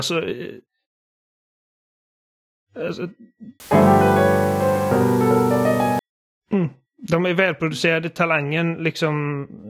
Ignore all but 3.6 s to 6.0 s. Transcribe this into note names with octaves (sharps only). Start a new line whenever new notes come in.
G2 D3 F3 A3 G#4
G4
B4
C#5
C5
C5
B2 G3 B3 A#4
A4
A#4
D5
D#5
G#5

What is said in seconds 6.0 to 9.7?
mm, de är välproducerade. Talangen liksom,